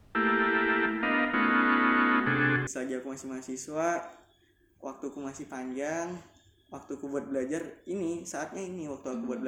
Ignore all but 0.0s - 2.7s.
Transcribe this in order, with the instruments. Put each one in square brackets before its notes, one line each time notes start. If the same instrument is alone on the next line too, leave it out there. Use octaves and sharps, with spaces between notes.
[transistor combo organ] A3 A#3 E4 G4
B3 D4 A#4 D#5 F5
A3 B3 C#4 D#4 F4 F#4
C3 D4 F#4 G#4 A4